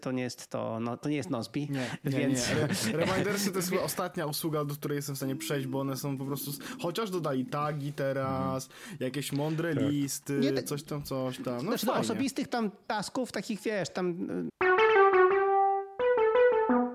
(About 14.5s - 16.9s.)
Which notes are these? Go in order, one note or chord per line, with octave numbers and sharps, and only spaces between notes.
F#4
A4
A4
G4
F#4
G4
B4
A4
B4
A4
B3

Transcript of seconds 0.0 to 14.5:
to nie jest to, no, to nie jest Nozbi. Nie, nie, więc... nie. Remindersy to jest ostatnia usługa, do której jestem w stanie przejść, bo one są po prostu, chociaż dodali tagi teraz, mhm. jakieś mądre tak. listy, nie, coś tam, coś tam. No znaczy, osobistych tam tasków, takich wiesz, tam